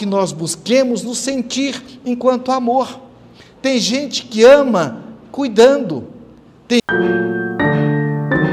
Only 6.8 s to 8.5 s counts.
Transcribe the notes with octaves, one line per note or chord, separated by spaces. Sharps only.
A#2 F#3 A3 G6
D3 A3 D4 A#6
D#3 F#3 C4 A6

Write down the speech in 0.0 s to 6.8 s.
que nós busquemos nos sentir enquanto amor. Tem gente que ama cuidando, tem